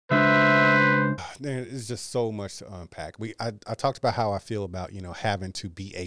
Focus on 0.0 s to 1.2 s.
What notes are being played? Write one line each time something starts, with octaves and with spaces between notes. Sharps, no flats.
C#3 G#3 D4 B4 C5 E5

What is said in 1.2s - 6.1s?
ah, there is just so much to unpack. We I, I talked about how I feel about you know having to be a